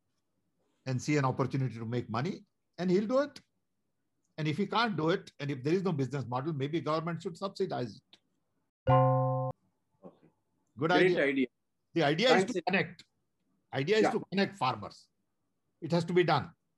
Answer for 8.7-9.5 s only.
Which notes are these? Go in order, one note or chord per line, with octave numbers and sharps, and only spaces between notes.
C3 C5 F#5 A5 C6